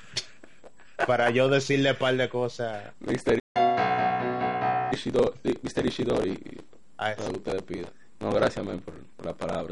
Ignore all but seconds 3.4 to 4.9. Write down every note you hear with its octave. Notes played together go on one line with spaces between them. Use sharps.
B2 F5
B1
B1
B2
B1
B1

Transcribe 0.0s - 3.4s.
Para yo decirle un par de cosas Mr.